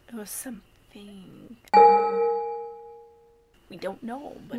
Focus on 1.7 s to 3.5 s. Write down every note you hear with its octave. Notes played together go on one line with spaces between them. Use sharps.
A#4 G#5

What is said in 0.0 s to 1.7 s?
It was something